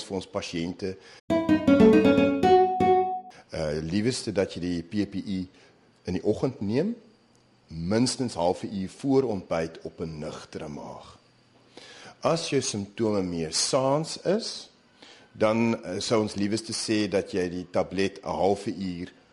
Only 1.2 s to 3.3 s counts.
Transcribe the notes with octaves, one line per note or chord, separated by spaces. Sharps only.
E4
D#4
C#4
A3
D#4
C#4
C#4
F#4
F#4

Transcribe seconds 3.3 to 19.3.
uh liewerste dat jy die PPE in die oggend neem minstens half 'n uur voor ontbyt op 'n nugtere maag. As jou simptome meer saans is, dan uh, sou ons liewerste sê dat jy die tablet 'n half uur